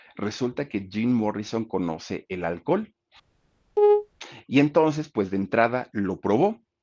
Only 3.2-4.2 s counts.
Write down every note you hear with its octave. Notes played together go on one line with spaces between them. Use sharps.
G#4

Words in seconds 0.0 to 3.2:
resulta que Jim Morrison conoce el alcohol.